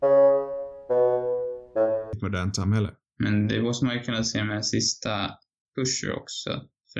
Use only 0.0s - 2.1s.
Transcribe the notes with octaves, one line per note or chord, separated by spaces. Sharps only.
C#3
B2
A2